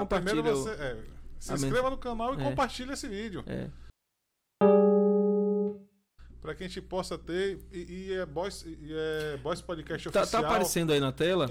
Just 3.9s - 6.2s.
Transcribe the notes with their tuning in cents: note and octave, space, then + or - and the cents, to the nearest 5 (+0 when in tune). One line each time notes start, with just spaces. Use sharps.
G3 +5 G#4 +0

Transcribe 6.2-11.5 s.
Pra que a gente possa ter. E, e é, Boys, e é Boys Podcast Tá, Oficial tá aparecendo aí na tela?